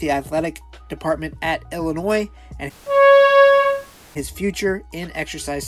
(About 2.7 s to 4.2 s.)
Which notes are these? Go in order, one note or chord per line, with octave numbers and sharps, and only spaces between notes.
C#5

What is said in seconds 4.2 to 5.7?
his future in exercise